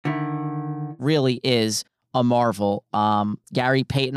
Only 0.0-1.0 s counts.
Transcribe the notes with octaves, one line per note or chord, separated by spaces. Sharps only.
D3 D#3 E4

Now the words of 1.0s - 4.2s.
really is a marvel. Um, Gary Payton,